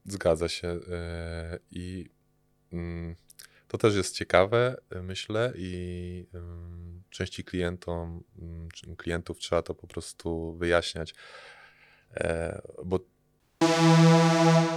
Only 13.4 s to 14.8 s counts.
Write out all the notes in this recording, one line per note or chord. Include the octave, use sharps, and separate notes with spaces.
E3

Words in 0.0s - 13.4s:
Zgadza się. E, I mm, to też jest ciekawe, myślę, i części klientom, mm, klientów trzeba to po prostu wyjaśniać, e, bo